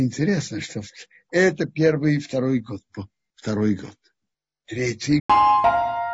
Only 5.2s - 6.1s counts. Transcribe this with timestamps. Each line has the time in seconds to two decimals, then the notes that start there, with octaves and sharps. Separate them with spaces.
5.29 G#5 C6
5.64 F5 A#5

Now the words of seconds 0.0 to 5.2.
интересно, что это первый и второй год. Второй год. Третий